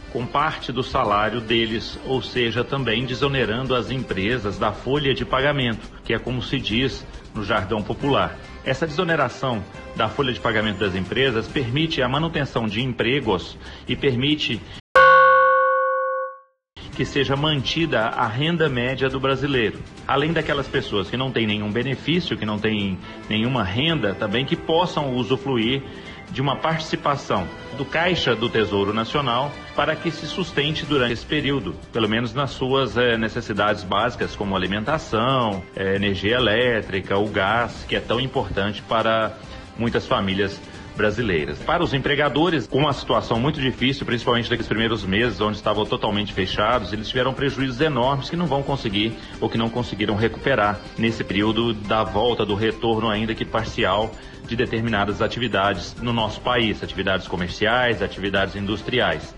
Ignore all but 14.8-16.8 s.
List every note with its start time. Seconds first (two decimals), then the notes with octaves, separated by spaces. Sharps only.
14.95 C5 C#6 F#6 G6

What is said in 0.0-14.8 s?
com parte do salário deles, ou seja, também desonerando as empresas da folha de pagamento, que é como se diz no jargão popular. Essa desoneração da folha de pagamento das empresas permite a manutenção de empregos e permite